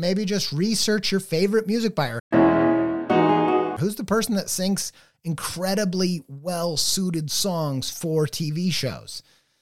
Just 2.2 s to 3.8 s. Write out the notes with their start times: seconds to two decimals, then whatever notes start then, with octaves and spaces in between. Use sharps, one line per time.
2.32 E2 B2 G#3 C#4 E4
3.10 E3 G#3 D#4 F#4
3.29 G#4
3.48 F#4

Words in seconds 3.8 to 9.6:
Who's the person that sings incredibly well suited songs for TV shows?